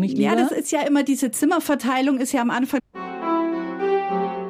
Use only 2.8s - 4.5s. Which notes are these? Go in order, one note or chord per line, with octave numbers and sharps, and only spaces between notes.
F#3 A3 C4 F#4
E4
F#3 C4 F#4
G4
F#3 A3 C4 G4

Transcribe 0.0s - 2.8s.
nicht lieber? Ja, das ist ja immer diese Zimmerverteilung ist ja am Anfang,